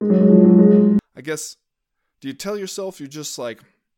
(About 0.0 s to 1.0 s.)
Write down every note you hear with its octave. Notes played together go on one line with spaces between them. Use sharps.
G#3
F#3
G#3
F3
F#3
G#3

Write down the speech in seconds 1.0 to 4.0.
I guess do you tell yourself you're just like